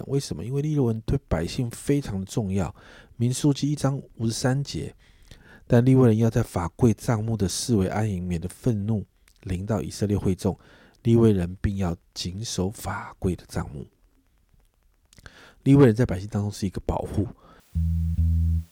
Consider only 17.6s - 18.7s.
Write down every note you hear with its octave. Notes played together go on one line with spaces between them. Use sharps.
E2
E2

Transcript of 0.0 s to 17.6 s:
为什么？因为立位人对百姓非常重要。民数记一章五十三节，但立位人要在法柜帐幕的四围安营，免得愤怒临到以色列会众。立位人并要谨守法柜的帐幕。立位人在百姓当中是一个保护，